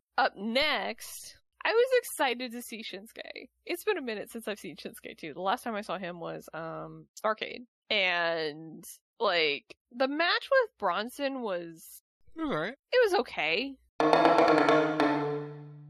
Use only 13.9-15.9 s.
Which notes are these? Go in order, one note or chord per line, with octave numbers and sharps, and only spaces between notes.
D#3
E3
E3
E3
D#3
D3
D#3
D3